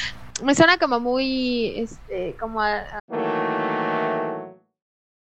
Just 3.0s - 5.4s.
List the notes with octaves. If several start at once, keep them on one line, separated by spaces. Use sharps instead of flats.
A2 D#3 E3 F#3 A3 A#3